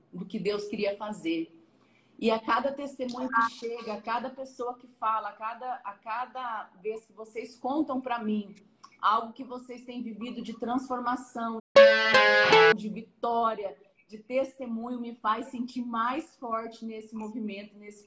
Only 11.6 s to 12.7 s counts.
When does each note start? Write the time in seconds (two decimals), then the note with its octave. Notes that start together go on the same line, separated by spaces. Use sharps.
11.76 A3 C#5
12.14 G#3 C5
12.44 F#3
12.51 E3 A4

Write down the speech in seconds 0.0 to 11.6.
do que Deus queria fazer. E a cada testemunho que chega, a cada pessoa que fala, a cada, a cada vez que vocês contam para mim algo que vocês têm vivido de transformação,